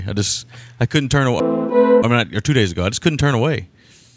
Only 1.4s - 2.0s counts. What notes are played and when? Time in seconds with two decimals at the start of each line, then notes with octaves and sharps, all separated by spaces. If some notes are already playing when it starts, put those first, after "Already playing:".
Already playing: E3 A3 C4
1.72 A3 C4 B4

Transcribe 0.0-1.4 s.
I just, I couldn't turn away.